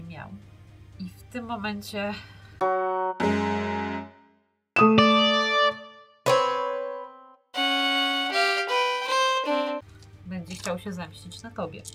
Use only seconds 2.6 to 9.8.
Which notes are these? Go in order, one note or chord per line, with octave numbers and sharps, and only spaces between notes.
F#3
F#2 G#3
A3 D#6 E7
D5
B3 C4 B4 C#5
C#4 F#5
G4 F5
B4 G5
C5
C4 D4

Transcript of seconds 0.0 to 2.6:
miał. I w tym momencie